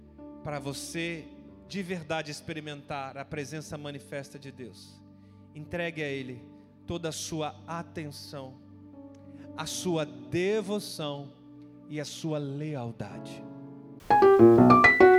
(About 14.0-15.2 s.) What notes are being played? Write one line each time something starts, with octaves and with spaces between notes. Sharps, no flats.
G#5
G4
A#2
B1
D6
B6
F#4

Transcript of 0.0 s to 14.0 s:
para você de verdade experimentar a presença manifesta de Deus entregue a Ele toda a sua atenção, a sua devoção e a sua lealdade.